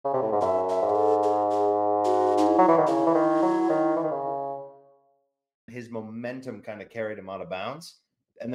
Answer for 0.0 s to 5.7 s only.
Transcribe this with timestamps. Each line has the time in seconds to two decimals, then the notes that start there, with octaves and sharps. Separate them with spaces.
0.05 C#3
0.14 C3
0.22 A2
0.32 G#2
0.41 F#2 E5
0.69 E5
0.82 G#2
0.90 G#4
0.95 A4
1.23 G#4
1.51 G#4
2.05 F#4
2.38 D#4
2.47 E4
2.58 F#3
2.68 E3
2.77 D#3
2.87 C#3 E4
3.07 E3
3.15 D#3
3.42 F#3
3.69 D#3
3.96 E3
4.03 D#3
4.11 C#3